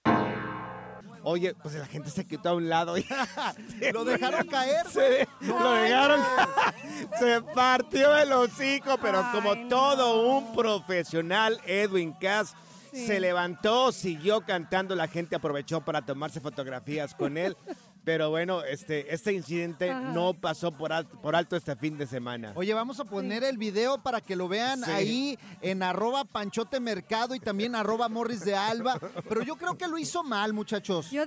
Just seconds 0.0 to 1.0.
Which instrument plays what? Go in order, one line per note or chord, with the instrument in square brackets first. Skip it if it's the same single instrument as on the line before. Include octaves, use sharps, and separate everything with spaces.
[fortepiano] B1 G#2 D#3 A3 C4 F4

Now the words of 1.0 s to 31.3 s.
Oye, pues la gente se quedó a un lado y Lo dejaron caer, se, lo dejaron no. se partió el hocico, pero Ay, como no. todo un profesional, Edwin Cass Sí. se levantó, siguió cantando, la gente aprovechó para tomarse fotografías con él. Pero bueno, este, este incidente Ajá. no pasó por alto, por alto este fin de semana. Oye, vamos a poner el video para que lo vean Sí. ahí en arroba panchote mercado y también arroba morris de alba. Pero yo creo que lo hizo mal, muchachos. Yo